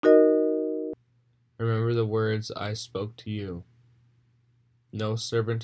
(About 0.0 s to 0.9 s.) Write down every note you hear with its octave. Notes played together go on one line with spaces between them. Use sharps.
D#4 F#4 A#4 D#5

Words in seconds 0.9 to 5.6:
Remember the words I spoke to you. No servant